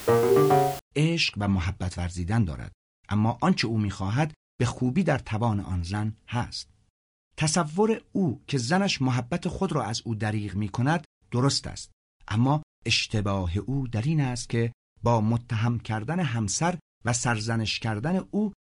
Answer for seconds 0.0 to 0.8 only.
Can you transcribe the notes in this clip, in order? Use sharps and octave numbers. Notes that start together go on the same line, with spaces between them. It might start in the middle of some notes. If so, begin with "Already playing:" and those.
A#2 A#4
B2
G4
D3
C#3 F#5